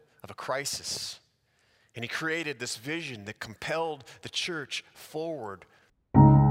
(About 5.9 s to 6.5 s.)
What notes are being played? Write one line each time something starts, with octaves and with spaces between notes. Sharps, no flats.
C#2 C#3 G#3 D#4 A#5